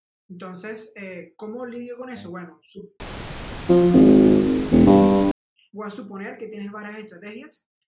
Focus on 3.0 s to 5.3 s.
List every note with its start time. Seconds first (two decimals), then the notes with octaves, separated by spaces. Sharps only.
3.69 F3
3.94 G#1
4.72 E1
4.86 G2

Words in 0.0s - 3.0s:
Entonces, eh, ¿cómo lidio con eso? Bueno,